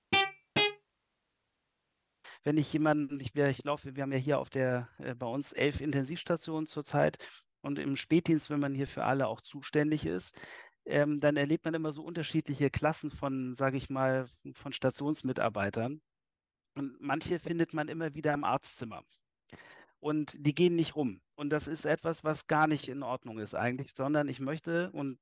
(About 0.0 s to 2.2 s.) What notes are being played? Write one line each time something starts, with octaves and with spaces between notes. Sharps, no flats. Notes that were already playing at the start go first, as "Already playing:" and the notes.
G4
G#4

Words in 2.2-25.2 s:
wenn ich jemanden, ich, ich laufe, wir haben ja hier auf der, äh, bei uns elf Intensivstationen zurzeit und im Spätdienst, wenn man hier für alle auch zuständig ist, ähm, dann erlebt man immer so unterschiedliche Klassen von, sage ich mal, von Stationsmitarbeitern. Und manche findet man immer wieder im Arztzimmer. Und die gehen nicht rum. Und das ist etwas, was gar nicht in Ordnung ist eigentlich, sondern ich möchte, und